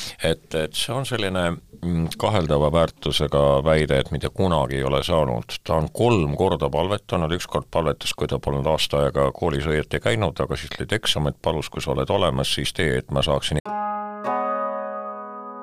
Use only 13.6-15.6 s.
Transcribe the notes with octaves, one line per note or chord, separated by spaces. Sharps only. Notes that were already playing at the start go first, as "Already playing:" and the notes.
G#3 G#4
B3 G#4 C#5 D#5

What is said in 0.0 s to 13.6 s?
et, et see on selline mm, kaheldava väärtusega väide, et mitte kunagi ei ole saanud, ta on kolm korda palvetanud, üks kord palvetas, kui ta polnud aasta aega koolis õieti käinud, aga siis olid eksamid, palus kui sa oled olemas, siis tee, et ma saaksin